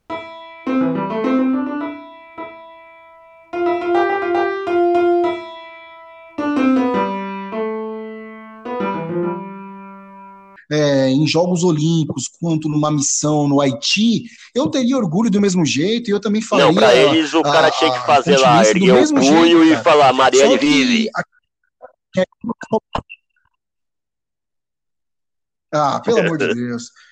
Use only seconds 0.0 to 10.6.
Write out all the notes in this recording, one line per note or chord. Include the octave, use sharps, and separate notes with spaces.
E4
C4
E3
G3
A3
C4
C4
D4
D4
E4
E4
F4
E4
F4
G4
G4
F4
G4
F4
F4
E4
D4
C4
B3
G3
A3
B3
G3
E3
F3
G3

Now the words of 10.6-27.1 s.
em Jogos Olímpicos quanto numa missão no Haiti, eu teria orgulho do mesmo jeito e eu também faria. Não, para eles o cara a, tinha que fazer lá, erguer o punho e falar, Marielle vive. A, ah, pelo amor de Deus.